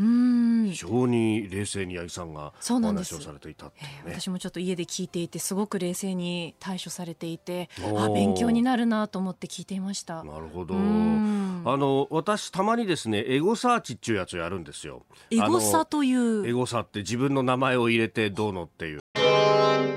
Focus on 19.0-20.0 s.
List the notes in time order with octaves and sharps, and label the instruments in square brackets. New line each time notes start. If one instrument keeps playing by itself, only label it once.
[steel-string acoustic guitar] D3 G3 B4 [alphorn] G#3 [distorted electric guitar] C4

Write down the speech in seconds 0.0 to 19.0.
うん。非常に冷静に八木さんがお話をされていた、ね、えー、私もちょっと家で聞いていてすごく冷静に対処されていてあ勉強になるなと思って聞いていました。なるほど。あの、私、たまにですね、エゴサーチっていうやつをやるんですよ。エゴサという。エゴサって自分の名前を入れてどうのっていう。